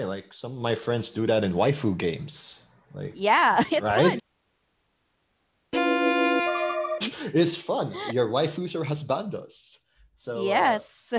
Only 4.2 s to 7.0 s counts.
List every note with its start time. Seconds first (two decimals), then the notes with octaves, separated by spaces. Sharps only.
5.73 C#4 E4 F4 B4
6.46 D#5 D6